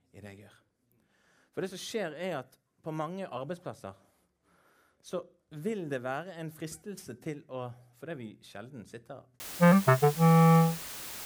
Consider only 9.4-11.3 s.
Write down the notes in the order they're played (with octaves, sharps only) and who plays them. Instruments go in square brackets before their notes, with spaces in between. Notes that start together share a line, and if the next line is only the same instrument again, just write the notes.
[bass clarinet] F3
G3
C3
D3
E3